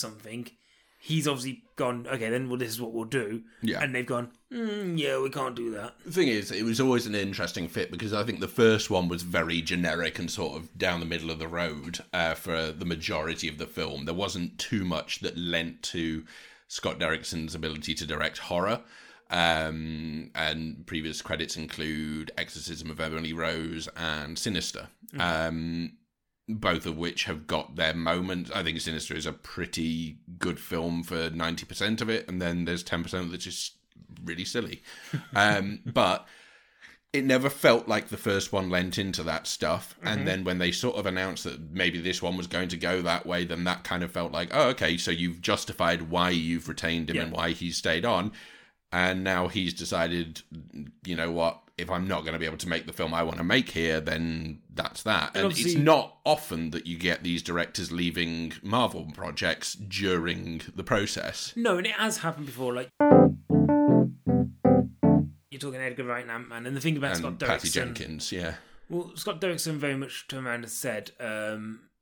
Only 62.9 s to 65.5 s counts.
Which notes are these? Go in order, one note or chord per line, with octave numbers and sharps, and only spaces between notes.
D4
F2 D3 G3 B3 C4
F2 D3 A3
D4
C3 F3 A3
F2 C3 G3 B3
E2 B2 G3 B3 C4
F2 D3 A3 D4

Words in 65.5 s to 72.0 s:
you're talking Edgar Wright and Ant Man, and the thing about Scott And Patty Derrickson. Jenkins, yeah. Well, Scott Derrickson very much turned around and said, um,